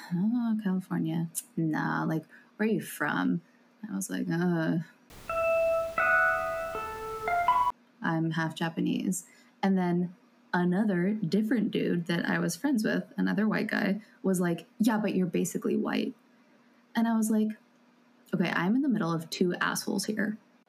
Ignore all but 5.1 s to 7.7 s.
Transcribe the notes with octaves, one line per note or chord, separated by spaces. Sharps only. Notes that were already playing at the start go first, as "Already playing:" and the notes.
E5
E5 F#5 D#6
A4
F5
B5 C#6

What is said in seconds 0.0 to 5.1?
Oh, California. Nah, like, where are you from? I was like, Uh,